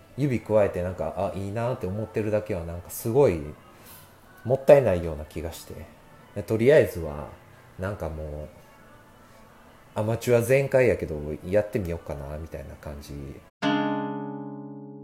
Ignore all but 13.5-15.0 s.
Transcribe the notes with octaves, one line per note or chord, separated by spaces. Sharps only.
C#3 G#3 D4